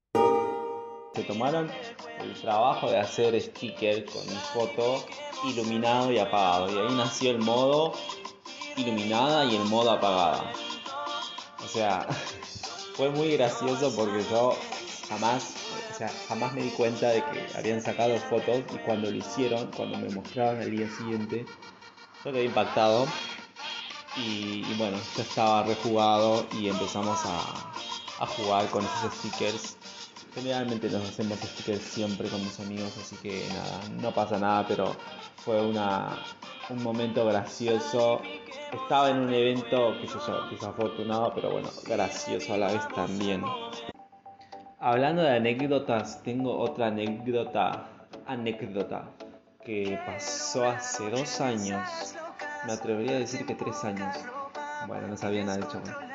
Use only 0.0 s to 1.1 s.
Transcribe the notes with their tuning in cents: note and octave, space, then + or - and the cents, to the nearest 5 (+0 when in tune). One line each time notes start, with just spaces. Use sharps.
G4 +40 A#4 +0 D#5 -20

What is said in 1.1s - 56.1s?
Se tomaron el trabajo de hacer stickers con foto iluminado y apagado. Y ahí nació el modo iluminada y el modo apagada. O sea, fue muy gracioso porque yo jamás, o sea, jamás me di cuenta de que habían sacado fotos y cuando lo hicieron, cuando me mostraron el día siguiente, yo quedé impactado y, bueno, ya estaba rejugado y empezamos a, jugar con esos stickers. Generalmente nos hacemos stickers siempre con mis amigos, así que nada, no pasa nada, pero fue una, un momento gracioso. Estaba en un evento, qué sé desafortunado, pero bueno, gracioso a la vez también. Hablando de anécdotas, tengo otra anécdota, anécdota que pasó hace dos años. Me atrevería a decir que tres años. Bueno, no sabía nada de hecho.